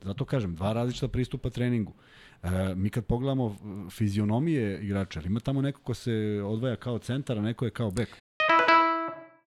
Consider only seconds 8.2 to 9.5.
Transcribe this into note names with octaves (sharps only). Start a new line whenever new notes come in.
D#5
E4
B4
E4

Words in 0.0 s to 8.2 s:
Zato kažem, dva različita pristupa treningu. E, mi kad pogledamo fizionomije igrača, ima tamo neko ko se odvaja kao centar, a neko je kao bek.